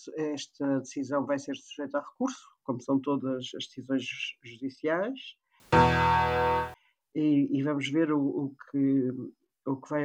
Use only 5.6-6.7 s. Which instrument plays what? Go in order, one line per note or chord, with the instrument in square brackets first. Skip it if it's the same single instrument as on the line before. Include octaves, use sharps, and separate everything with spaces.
[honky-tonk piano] E2 B2